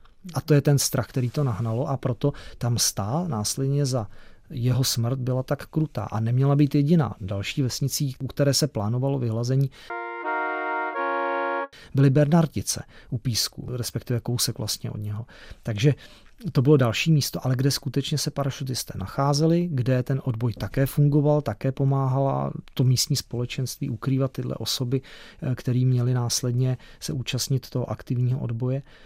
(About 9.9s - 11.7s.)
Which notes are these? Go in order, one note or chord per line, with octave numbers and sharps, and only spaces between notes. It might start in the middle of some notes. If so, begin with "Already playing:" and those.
Already playing: F4 A#4 F5
D#4 F#4 A#4 F5
C#4 F4 A#4 C#5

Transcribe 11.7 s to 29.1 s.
byly Bernardice u Písku, respektive kousek vlastně od něho. Takže to bylo další místo, ale kde skutečně se parašutisté nacházeli, kde ten odboj také fungoval, také pomáhala to místní společenství ukrývat tyhle osoby, eh, které měly následně se účastnit toho aktivního odboje.